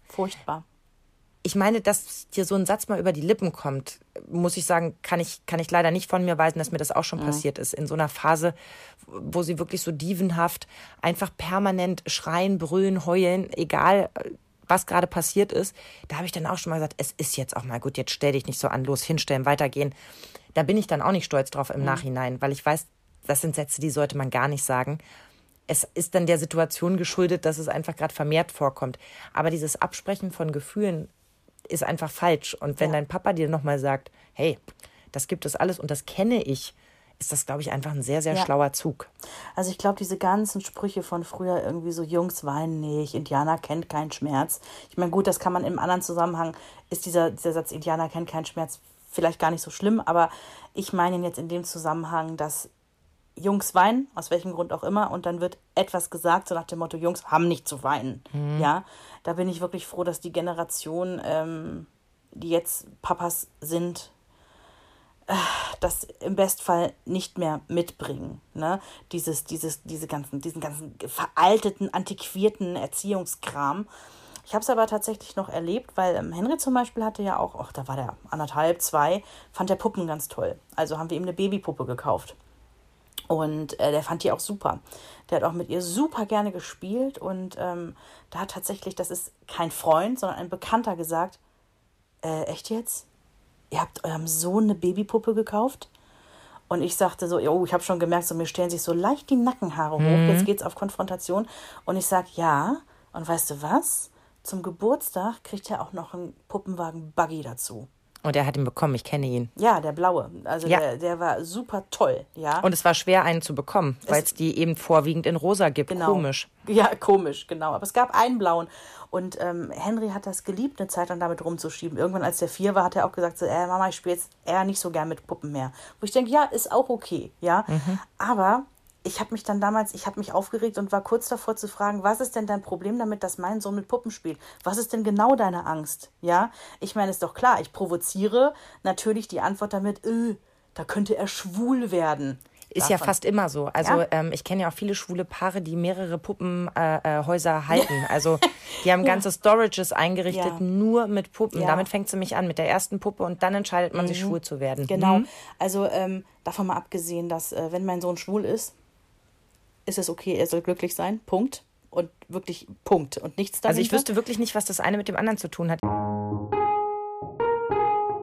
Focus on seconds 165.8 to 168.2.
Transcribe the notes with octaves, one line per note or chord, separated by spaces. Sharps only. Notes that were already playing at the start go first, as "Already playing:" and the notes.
G#2
G#4
A#4
G#4